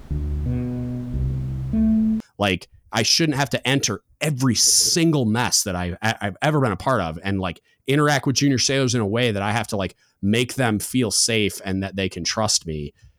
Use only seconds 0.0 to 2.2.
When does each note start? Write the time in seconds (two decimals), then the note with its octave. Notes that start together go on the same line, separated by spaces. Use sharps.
0.10 D2
0.46 B2
1.14 C2
1.73 A3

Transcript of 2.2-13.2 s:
Like, I shouldn't have to enter every single mess that I, I've ever been a part of and like interact with junior sailors in a way that I have to like make them feel safe and that they can trust me